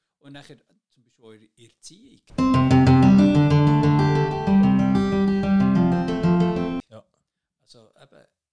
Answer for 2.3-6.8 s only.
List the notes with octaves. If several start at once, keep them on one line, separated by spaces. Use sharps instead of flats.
C4
C3
C3
C3
G3
D4
D3
D3
A3
D3
G4
A3
G4
G3
C3
G3
G4
G3
G4
G3
C3
F3
C4
A3
F3
A3
C4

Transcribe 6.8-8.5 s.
Ja. Also eben,